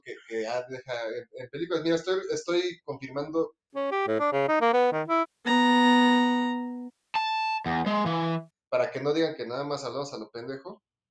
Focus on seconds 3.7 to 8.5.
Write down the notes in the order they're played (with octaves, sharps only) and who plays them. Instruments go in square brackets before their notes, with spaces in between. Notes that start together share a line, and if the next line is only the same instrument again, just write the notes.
[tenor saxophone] C#4
G4
A2
D4
C#3
D#4
A#3
B3
D#3
E4
[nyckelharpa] B3 A#5
[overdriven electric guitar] A5
E2
G#3
E3